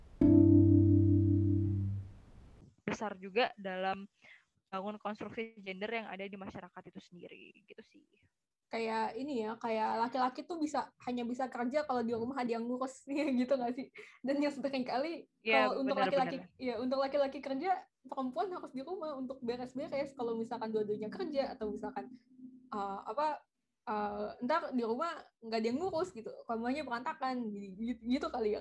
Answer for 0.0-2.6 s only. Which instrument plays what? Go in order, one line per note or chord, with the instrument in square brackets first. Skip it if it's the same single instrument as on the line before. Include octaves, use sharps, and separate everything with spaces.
[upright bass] G2 [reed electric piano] C4 D4 E4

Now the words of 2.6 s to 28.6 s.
besar juga dalam bangun konstruksi gender yang ada di masyarakat itu sendiri, gitu sih. Kayak ini ya, kayak laki-laki tuh bisa hanya bisa kerja kalau di rumah ada yang ngurus gitu nggak sih? Dan yang sering kali ya, kalau untuk laki-laki ya untuk laki-laki kerja perempuan harus di rumah untuk beres-beres kalau misalkan dua-duanya kerja atau misalkan uh, apa uh, ntar di rumah nggak ada yang ngurus gitu kamunya berantakan gitu, gitu kali ya